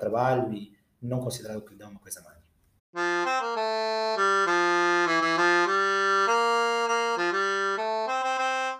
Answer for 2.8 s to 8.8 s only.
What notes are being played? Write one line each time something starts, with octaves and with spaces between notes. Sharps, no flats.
F3
C4
A#3
A3
G3
F3
E3
E3
F3
G3
A#3
A#3
F3
G3
A3
C4
C4
C4